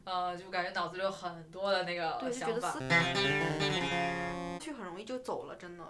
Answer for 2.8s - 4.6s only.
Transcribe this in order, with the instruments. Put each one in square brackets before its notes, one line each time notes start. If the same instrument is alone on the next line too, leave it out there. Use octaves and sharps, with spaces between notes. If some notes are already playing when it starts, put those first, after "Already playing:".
Already playing: [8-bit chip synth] C3
[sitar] E3
F3
G3
[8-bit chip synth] C#3
D3
E3
D#3
[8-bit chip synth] D3 [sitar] G3
[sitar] F#3
[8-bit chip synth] F3
[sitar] C#3
[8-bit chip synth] F3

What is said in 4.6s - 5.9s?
绪很容易就走了，真的。